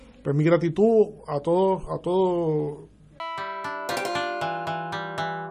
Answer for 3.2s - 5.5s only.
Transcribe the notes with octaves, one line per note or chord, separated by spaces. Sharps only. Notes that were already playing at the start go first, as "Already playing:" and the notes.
Already playing: E4
G3
D4
G3 F4
G4
F4
D4
E3
E3
G3
E3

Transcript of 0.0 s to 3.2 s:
Pues mi gratitud a todos, a todo,